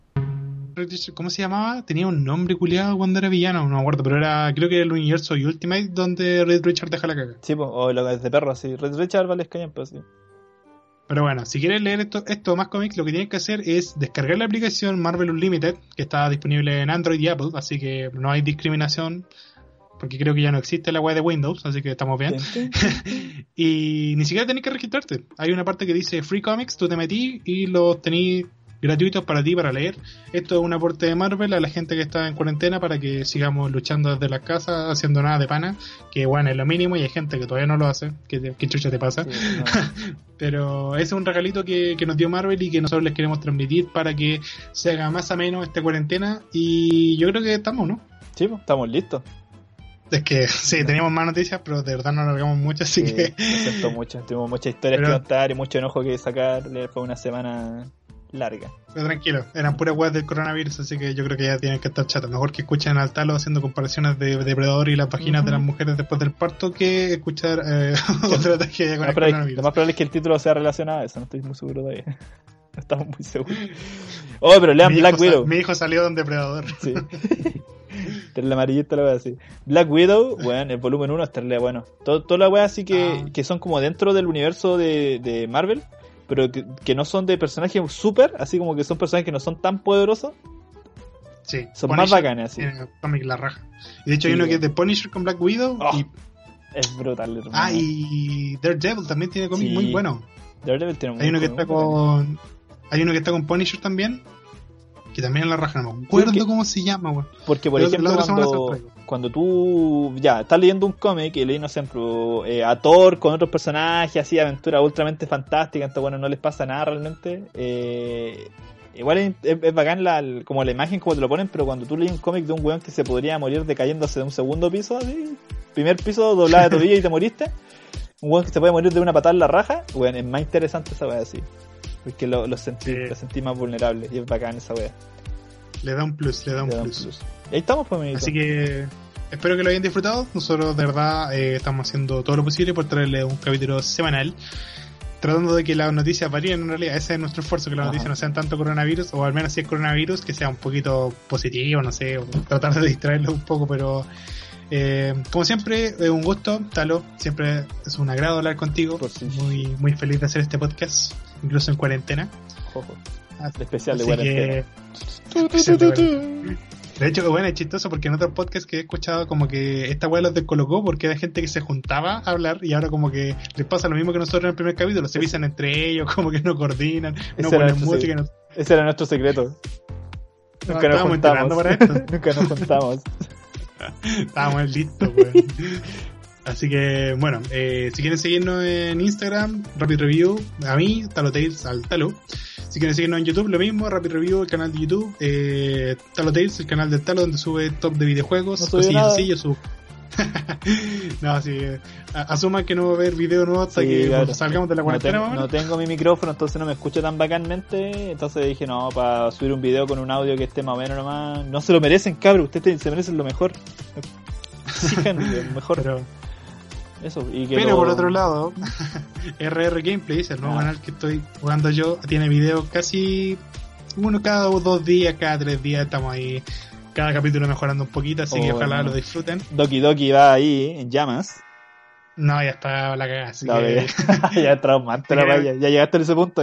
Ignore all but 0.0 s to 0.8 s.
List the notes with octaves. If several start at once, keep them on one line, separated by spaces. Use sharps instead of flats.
C#3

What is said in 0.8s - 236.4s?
Red Richard. ¿Cómo se llamaba? Tenía un nombre culiado cuando era villano, no me acuerdo, pero era, creo que era el universo Ultimate donde Red Richard deja la caga. Sí, po, o lo que es de perro, así. Red Richard vale escañón, pues sí. Pero bueno, si quieres leer esto, esto más cómics, lo que tienes que hacer es descargar la aplicación Marvel Unlimited, que está disponible en Android y Apple, así que no hay discriminación, porque creo que ya no existe la web de Windows, así que estamos bien. y ni siquiera tenés que registrarte. Hay una parte que dice Free Comics, tú te metí y los tenés gratuitos para ti para leer. Esto es un aporte de Marvel a la gente que está en cuarentena para que sigamos luchando desde las casas, haciendo nada de pana, que bueno, es lo mínimo y hay gente que todavía no lo hace. ¿Qué, qué chucha te pasa? Sí. Pero ese es un regalito que, que nos dio Marvel y que nosotros les queremos transmitir para que se haga más ameno esta cuarentena. Y yo creo que estamos, ¿no? Sí, po, estamos listos. Es que sí, teníamos más noticias, pero de verdad no alargamos mucho, así Sí, que mucho. Tuvimos muchas historias Pero- que contar y mucho enojo que sacar. Fue una semana larga. pero tranquilo, eran puras webs del coronavirus, así que yo creo que ya tienen que estar chatos. Mejor que escuchen al talo haciendo comparaciones de depredador y las páginas de las mujeres después del parto que escuchar eh, otra tragedia con Lo el más, probable, coronavirus. lo más probable es que el título sea relacionado a eso. No estoy muy seguro todavía. No estamos muy seguros. Oh, pero lean mi, Black Widow. mi hijo salió de un depredador. Sí. el amarillito lo voy a decir. Black Widow, bueno, el volumen 1 está bueno. Todo, toda la wea así que, Ah. que son como dentro del universo de, de Marvel, pero que, que no son de personajes super, así como que son personajes que no son tan poderosos, Sí, son más bacanes así. cómic la raja. Y de hecho hay uno que es de Punisher con Black Widow Oh, y Es brutal, hermano. Ah, y Daredevil también tiene cómic Sí. muy bueno. Daredevil tiene un Hay uno que muy está con. Hay uno que está con Punisher también. Que también la raja, no me acuerdo Porque- cómo se llama, weón. Porque, por ejemplo, cuando, cuando tú ya estás leyendo un cómic y leí, no sé, eh, a Thor con otros personajes, así, aventura ultramente fantástica, entonces, bueno, no les pasa nada realmente. eh, igual es, es- es bacán la, como la imagen, como te lo ponen, pero cuando tú lees un cómic de un weón que se podría morir decayéndose de un segundo piso, así, primer piso, doblada de tobillo y te moriste, un weón que se puede morir de una patada en la raja, weón, es más interesante esa wea así. Porque lo, lo sentí, Sí. lo sentí más vulnerable y es bacán esa wea. Le da un plus, le da un plus. Y ahí estamos, pues. Así que espero que lo hayan disfrutado. Nosotros de verdad eh, estamos haciendo todo lo posible por traerle un capítulo semanal. Tratando de que las noticias varíen en realidad. Ese es nuestro esfuerzo, que las Ajá. noticias no sean tanto coronavirus, o al menos si es coronavirus, que sea un poquito positivo, no sé, o tratar de distraerlo un poco, pero eh, como siempre, es un gusto, Talo, siempre es un agrado hablar contigo, Por sí. muy, muy feliz de hacer este podcast, incluso en cuarentena. Jojo. Ah, Especial de cuarentena. que- Especial de cuarentena. De hecho, bueno, es chistoso porque en otros podcasts que he escuchado como que esta weá los descolocó porque era gente que se juntaba a hablar y ahora como que les pasa lo mismo que nosotros en el primer capítulo, se pisan entre ellos, como que no coordinan, no ponen música, no, Ese era nuestro secreto. Nunca nos juntamos. para esto. Nunca nos juntamos. estábamos listos, weón. Así que, bueno, eh, si quieren seguirnos en Instagram, Rapid Review, a mí, Talo Tales al Talo. Si quieren seguirnos en YouTube, lo mismo, Rapid Review, el canal de YouTube, eh, Talo Tales, el canal del Talo, donde sube top de videojuegos, No cosillas así, yo subo. no, así, eh, a- asuman que no va a haber video nuevo hasta Sí, que claro. salgamos de la cuarentena, no tengo mi micrófono, entonces no me escucho tan bacanmente. Entonces dije, no, para subir un video con un audio que esté más o menos nomás. No se lo merecen, cabrón. Ustedes se merecen lo mejor. Exijan lo mejor. Pero, Eso. Y que pero lo- por otro lado, RR Gameplays, el nuevo Ah. canal que estoy jugando yo, tiene videos casi uno cada dos días, cada tres días estamos ahí, cada capítulo mejorando un poquito, así Oh, que ojalá hermano. lo disfruten. Doki Doki va ahí en llamas. No, ya está la cagada, La que vaya. ya traumante la vaya. Ya llegaste a ese punto.